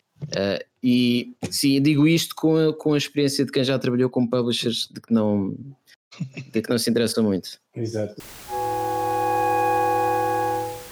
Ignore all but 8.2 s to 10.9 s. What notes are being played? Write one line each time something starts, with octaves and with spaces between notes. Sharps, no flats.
A2 F#4 B4 G#5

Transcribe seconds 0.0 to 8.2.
Uh, e sim, digo isto com a, com a experiência de quem já trabalhou com publishers de que não, de que não se interessa muito. Exato.